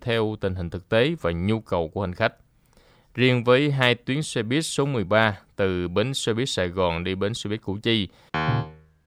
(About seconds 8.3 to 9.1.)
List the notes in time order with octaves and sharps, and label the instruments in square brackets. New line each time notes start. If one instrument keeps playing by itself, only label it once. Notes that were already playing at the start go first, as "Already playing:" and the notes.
[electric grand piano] D#2
[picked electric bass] A#2 C#3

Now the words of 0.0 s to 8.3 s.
theo tình hình thực tế và nhu cầu của hành khách. Riêng với hai tuyến xe buýt số 13 từ bến xe buýt Sài Gòn đi bến xe buýt Củ Chi